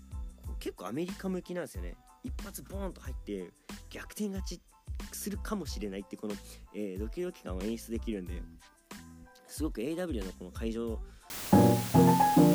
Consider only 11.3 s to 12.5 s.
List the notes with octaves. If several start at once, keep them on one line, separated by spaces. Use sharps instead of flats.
A#2 F#3 B3 D4 G#5
C3 F3 A#3 G#5
A5
G#5
D3 F3 A#3 D4